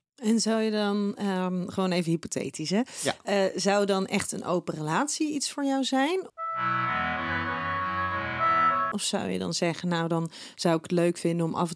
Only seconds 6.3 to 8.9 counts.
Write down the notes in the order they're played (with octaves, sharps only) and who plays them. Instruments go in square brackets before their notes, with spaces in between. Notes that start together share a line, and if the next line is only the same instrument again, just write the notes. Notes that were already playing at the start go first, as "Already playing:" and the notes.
[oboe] E5
[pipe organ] B2 F#3 E4
E2 E3 G#3 B3
[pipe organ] F#2 E3 B3 E4 [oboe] C#5
[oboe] B4
[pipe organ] F#2 E3 C#4 [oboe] C#5
[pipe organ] F#2 F#3 E4
E2 B2 G#3 E4
[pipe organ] G#2 E3 B3 E4 [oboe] E5
[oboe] C#5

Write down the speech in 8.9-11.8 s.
Of zou je dan zeggen, nou dan zou ik het leuk vinden om af en